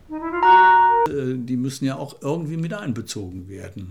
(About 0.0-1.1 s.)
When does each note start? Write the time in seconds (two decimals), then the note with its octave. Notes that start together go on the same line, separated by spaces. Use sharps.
0.09 D#4
0.20 E4
0.31 F4
0.42 F#4 A#5
0.89 A#4